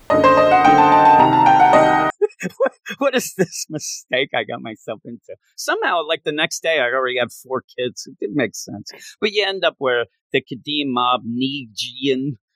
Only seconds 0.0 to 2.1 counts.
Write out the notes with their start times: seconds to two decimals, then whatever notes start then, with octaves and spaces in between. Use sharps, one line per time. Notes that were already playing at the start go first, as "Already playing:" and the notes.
0.10 F#1 F#2 D3 D#5
0.24 C5
0.37 D#5
0.51 F#5
0.64 F#1 F#2 D3 G5
0.78 A5
0.92 A5
1.05 A5
1.18 C2 C3 D#3 A#5
1.33 A5
1.46 G5
1.60 F#5
1.73 C2 C3 D#3 D#5